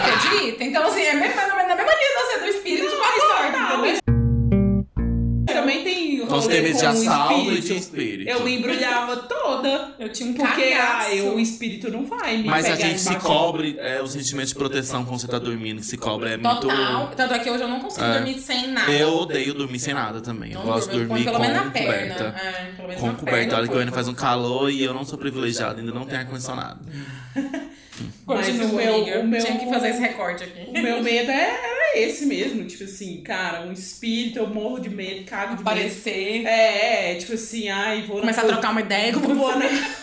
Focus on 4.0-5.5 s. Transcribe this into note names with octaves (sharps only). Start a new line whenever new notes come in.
C2 A#2
G3
A#1 A#2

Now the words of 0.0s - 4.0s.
acredita? Então, assim, é mesmo, na mesma linha você do espírito com a história, Não, mas